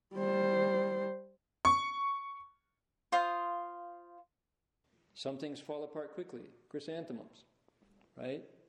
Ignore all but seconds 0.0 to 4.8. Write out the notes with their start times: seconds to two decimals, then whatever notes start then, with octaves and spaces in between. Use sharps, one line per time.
0.14 G3 C5
1.65 C#6
3.12 F4 C5 F5 D#6